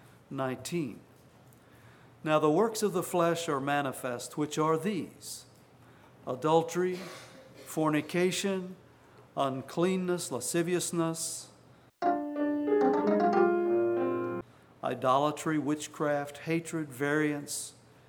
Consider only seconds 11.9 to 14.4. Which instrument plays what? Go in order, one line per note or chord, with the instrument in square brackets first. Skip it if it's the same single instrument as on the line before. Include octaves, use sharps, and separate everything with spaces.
[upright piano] D4 [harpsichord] F4
[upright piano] D4
G#4
[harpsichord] C4
D4
[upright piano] G#3
[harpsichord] D#4
F4
[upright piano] F4 [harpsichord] G4
[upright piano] A#2
C4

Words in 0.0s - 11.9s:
19. Now, the works of the flesh are manifest, which are these adultery, fornication, uncleanness, lasciviousness